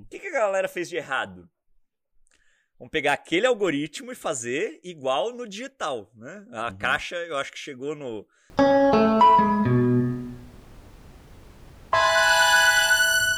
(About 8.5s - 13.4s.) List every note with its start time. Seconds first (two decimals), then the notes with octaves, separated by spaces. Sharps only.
8.59 C#4
8.93 A3
9.21 B5
9.39 G#3
9.65 B2
11.93 E5 G#5 A5 B5 C6 F#6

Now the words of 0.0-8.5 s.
O que, que a galera fez de errado? Vamos pegar aquele algoritmo e fazer igual no digital, né? A uhum. Caixa, eu acho que chegou no,